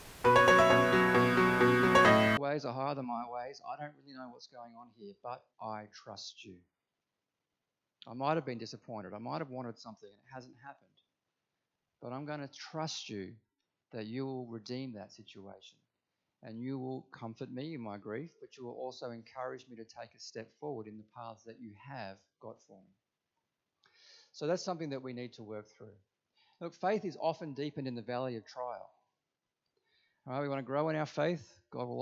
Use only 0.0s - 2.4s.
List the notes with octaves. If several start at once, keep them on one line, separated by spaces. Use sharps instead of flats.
B2 B4
C#5
F#3 C#5
E5
B2 C#5
F#3
B2
F#3
B2
F#3
C#5
A2 D#5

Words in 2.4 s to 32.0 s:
ways are higher than my ways. I don't really know what's going on here, but I trust you. I might have been disappointed. I might have wanted something and it hasn't happened. But I'm going to trust you that you will redeem that situation and you will comfort me in my grief, but you will also encourage me to take a step forward in the paths that you have got for me. So that's something that we need to work through. Look, faith is often deepened in the valley of trial. We want to grow in our faith. God will